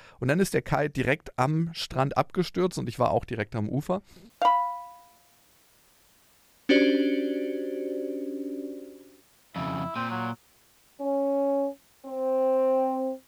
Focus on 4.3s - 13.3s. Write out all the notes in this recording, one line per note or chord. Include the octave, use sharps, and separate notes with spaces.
F5 B5
C#4 D4 F#4 G4 C5 D5
F2 C#3 E4
A#2 C4
F#3
C#4
C4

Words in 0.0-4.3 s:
Und dann ist der Kite direkt am Strand abgestürzt und ich war auch direkt am Ufer.